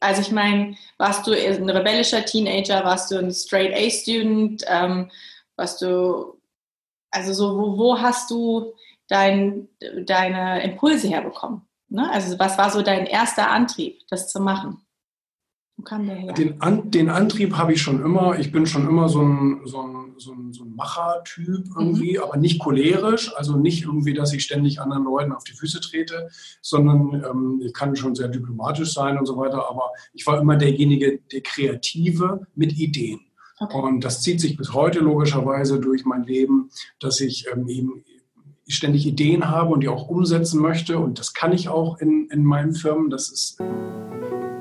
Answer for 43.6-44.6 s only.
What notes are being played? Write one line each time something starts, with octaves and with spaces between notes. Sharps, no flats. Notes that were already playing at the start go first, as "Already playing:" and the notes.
Already playing: A2 F#3 A3 F#4
A2
F#3 A3
B2 A4
B4
B3 F#4
F#4